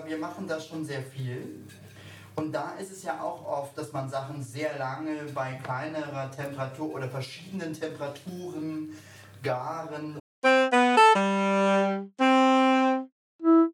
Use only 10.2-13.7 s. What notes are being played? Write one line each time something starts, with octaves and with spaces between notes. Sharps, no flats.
C4
B3
A4
G3
C4
E4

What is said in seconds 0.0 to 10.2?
wir machen das schon sehr viel. Und da ist es ja auch oft, dass man Sachen sehr lange bei kleinerer Temperatur oder verschiedenen Temperaturen garen